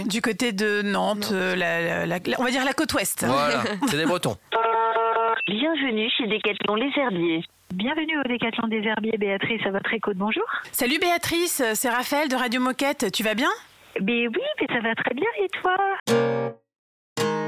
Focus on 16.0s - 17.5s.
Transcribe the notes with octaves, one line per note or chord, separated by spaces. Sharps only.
C3 G3 A#3 C#4
D#3 G#3 D#4